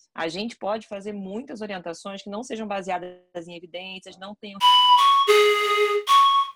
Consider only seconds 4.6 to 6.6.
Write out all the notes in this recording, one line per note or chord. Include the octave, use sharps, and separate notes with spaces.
B5
C#6
G#4
C#6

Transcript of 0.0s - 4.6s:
A gente pode fazer muitas orientações que não sejam baseadas em evidências, não tenham